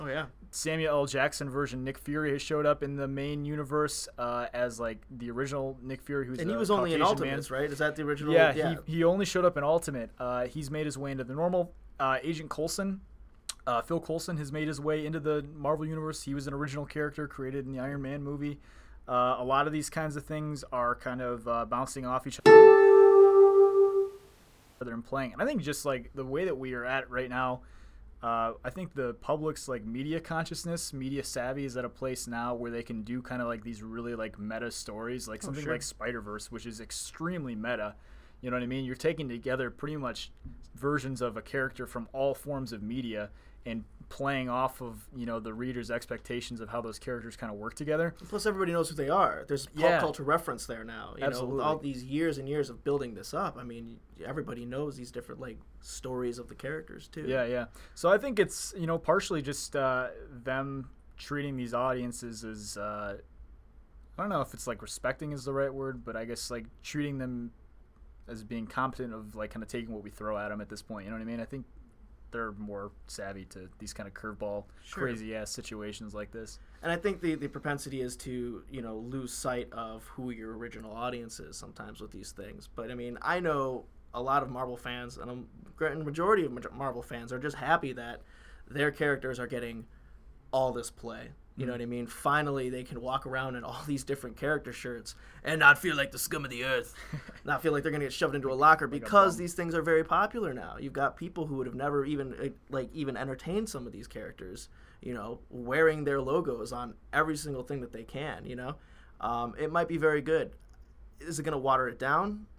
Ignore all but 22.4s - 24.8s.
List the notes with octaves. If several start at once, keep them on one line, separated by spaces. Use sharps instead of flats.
G4 A4